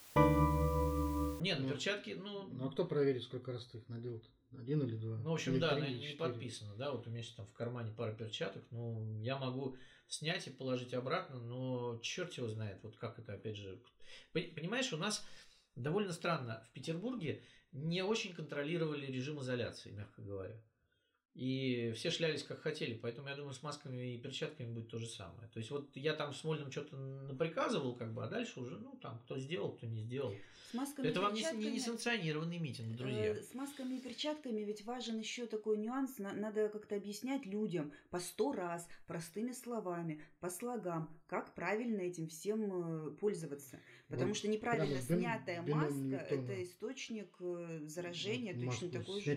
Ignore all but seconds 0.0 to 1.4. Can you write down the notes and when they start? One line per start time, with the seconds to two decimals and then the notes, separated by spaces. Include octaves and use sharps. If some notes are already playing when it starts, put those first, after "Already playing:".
0.16 D2 D#3 D4 B4 B5 D6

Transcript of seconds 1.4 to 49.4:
Нет, ну, перчатки, ну... Ну, а кто проверит, сколько раз ты их надел? Один или два? Ну, в общем, или да, 3, не 4. подписано, да, вот у меня сейчас там в кармане пара перчаток, ну, я могу снять и положить обратно, но черт его знает, вот как это, опять же... Понимаешь, у нас довольно странно, в Петербурге не очень контролировали режим изоляции, мягко говоря. И все шлялись как хотели, поэтому я думаю, с масками и перчатками будет то же самое. То есть вот я там с Мольным что-то наприказывал, как бы, а дальше уже, ну, там, кто сделал, кто не сделал. С масками Это вам не, не несанкционированный митинг, друзья. Э, с масками и перчатками ведь важен еще такой нюанс. Надо как-то объяснять людям по сто раз, простыми словами, по слогам, как правильно этим всем э, пользоваться. Потому вот что неправильно снятая бен, маска это источник э, заражения, точно такой же.